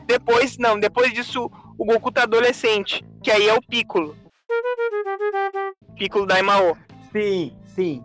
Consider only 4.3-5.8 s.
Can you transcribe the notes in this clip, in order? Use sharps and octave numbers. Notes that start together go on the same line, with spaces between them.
A#4
B4
A#4
G#4
G4
G#4
G4
G4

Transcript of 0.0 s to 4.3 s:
depois, não, depois disso o Goku tá adolescente, que aí é o Piccolo,